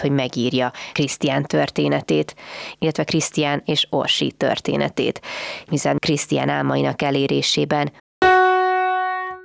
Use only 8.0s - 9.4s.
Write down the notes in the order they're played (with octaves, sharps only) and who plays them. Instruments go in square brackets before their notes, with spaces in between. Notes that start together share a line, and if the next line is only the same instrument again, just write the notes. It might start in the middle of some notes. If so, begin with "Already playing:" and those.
[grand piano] F#4